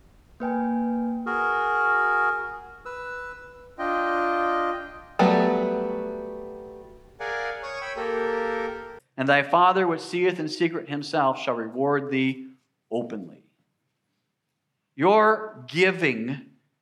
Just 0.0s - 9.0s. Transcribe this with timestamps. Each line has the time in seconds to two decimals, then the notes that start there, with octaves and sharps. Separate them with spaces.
0.40 A#3 B4 G5 G#5
1.26 F#4 G#4 A#4
2.86 B4 E6
3.78 D4 F4 D#5 G5
5.19 F#3 G3 A3 B3
7.20 G#4 A#4 D5 F5 F#5 G#5
7.63 C#5 C#6 D#6
7.81 C#5 G5 B5 E6
7.97 A#3 G4 A4 A#4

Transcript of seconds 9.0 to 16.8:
and thy Father which seeth in secret himself shall reward thee openly. Your giving